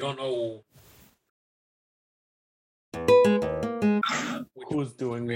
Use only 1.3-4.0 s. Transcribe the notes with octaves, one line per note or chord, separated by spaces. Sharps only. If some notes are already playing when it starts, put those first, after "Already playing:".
E2
B4
G#3
D#2
A#3
G#3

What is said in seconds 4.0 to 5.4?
who's doing